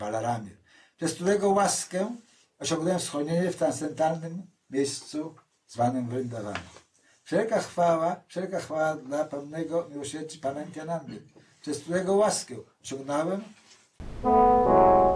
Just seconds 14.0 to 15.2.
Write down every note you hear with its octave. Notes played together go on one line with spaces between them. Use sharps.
A3 B3
A2 C3 F#3 G#3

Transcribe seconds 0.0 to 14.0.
Balaramie, przez którego łaskę osiągnąłem schronienie w transcendentalnym miejscu zwanym Vrindavan. Wszelka chwała, wszelka chwała dla pełnego miłosierdzia Pana Nityanandy, przez którego łaskę osiągnąłem